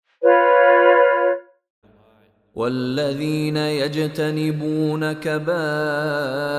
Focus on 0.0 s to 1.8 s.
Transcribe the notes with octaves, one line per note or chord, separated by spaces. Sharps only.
F4 B4 C#5